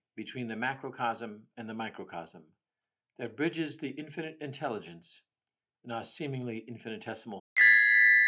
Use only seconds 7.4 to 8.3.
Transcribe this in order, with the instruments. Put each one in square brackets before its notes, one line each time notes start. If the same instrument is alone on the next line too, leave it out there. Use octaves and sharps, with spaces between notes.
[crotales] G#6 A6 B6 C7